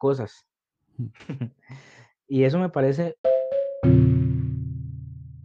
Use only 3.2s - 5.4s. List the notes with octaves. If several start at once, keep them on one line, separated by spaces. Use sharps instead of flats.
C5 E5
C#5
E2 A#2 C#3 F3 C4 F4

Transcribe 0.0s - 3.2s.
cosas. Mm. y eso me parece